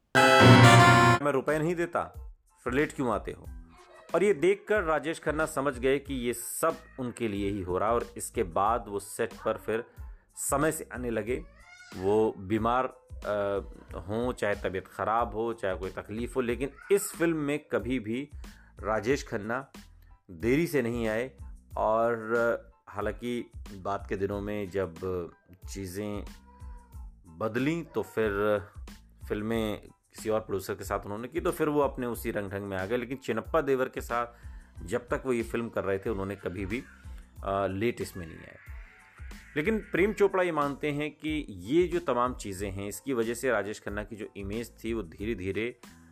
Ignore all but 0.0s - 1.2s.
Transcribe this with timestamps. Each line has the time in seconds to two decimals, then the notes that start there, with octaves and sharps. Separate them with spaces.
0.15 C3 E5 G#5 F#6 G6
0.40 A#1 F#2 B2
0.63 F4 D5 F5
0.80 F4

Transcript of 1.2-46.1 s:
मैं रुपए नहीं देता? फिर लेट क्यों आते हो? और ये देखकर राजेश खन्ना समझ गए कि ये सब उनके लिए ही हो रहा और इसके बाद वो सेट पर फिर समय से आने लगे। वो बीमार हों, चाहे तबीयत ख़राब हो, चाहे कोई तकलीफ़ हो, लेकिन इस फ़िल्म में कभी भी राजेश खन्ना देरी से नहीं आए और, हालाँकि बात के दिनों में जब चीज़ें बदली तो फिर फ़िल्में किसी और प्रोड्यूसर के साथ उन्होंने की तो फिर वो अपने उसी रंग ढंग में आ गए। लेकिन चिनप्पा देवर के साथ जब तक वो ये फ़िल्म कर रहे थे, उन्होंने कभी भी लेट इसमें नहीं आया। लेकिन प्रेम चोपड़ा ये मानते हैं कि ये जो तमाम चीज़ें हैं, इसकी वजह से राजेश खन्ना की जो इमेज थी, वो धीरे धीरे